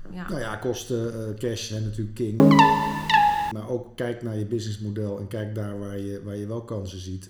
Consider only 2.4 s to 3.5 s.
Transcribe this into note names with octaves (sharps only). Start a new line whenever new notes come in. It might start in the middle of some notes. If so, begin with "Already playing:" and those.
Already playing: D#3 G#3 C#4
B5
A5
A5
G#5